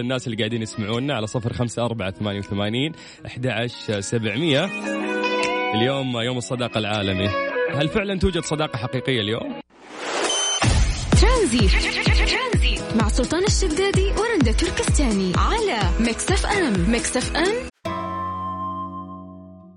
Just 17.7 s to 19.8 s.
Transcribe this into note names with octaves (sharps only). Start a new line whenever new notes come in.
F#2 E4 C6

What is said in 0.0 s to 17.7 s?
الناس اللي قاعدين يسمعونا على صفر خمسة أربعة ثمانية وثمانين أحد سبعمية. اليوم يوم الصداقة العالمي. هل فعلا توجد صداقة حقيقية اليوم؟ ترانزيت مع سلطان الشدادي ورندا تركستاني. على Mix FM. Mix FM